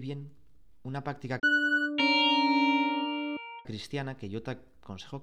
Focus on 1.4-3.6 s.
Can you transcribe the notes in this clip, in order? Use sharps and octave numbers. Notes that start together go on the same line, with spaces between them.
D4 F#6
C#4 A#4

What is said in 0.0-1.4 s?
bien una práctica